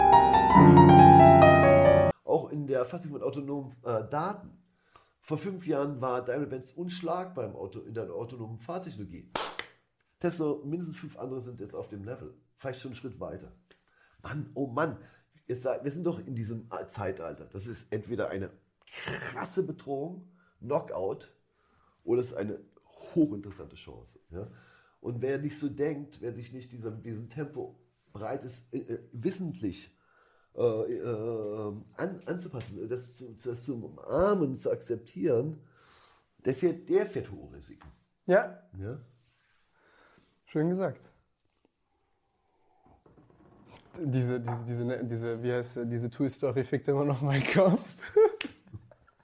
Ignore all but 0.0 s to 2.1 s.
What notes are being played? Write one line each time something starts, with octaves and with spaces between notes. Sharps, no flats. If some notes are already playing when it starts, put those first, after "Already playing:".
Already playing: C2 G5 G#5
A#5
A5
B5
F#2 D3 F3 A#5
A#5
G5
G#5
E5
D#5
C#5
D5